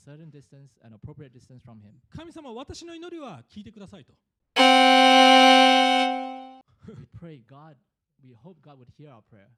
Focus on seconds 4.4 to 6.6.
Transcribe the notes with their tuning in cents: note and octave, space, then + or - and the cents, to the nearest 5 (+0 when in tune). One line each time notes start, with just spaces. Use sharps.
C4 +0 F#5 +0